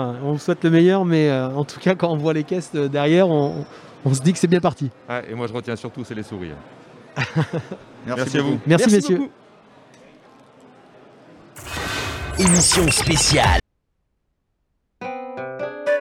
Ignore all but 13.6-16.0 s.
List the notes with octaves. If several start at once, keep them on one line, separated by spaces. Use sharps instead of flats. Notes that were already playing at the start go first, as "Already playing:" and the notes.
B3 C4
C3
D4 G#4
B4 C#5 D5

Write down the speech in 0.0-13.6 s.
euh, On vous souhaite le meilleur, mais euh, en tout cas, quand on voit les caisses euh, derrière, on, on se dit que c'est bien parti. Ah, et moi je retiens surtout, c'est les sourires. Merci, à vous. Merci, messieurs. beaucoup. Émission spéciale.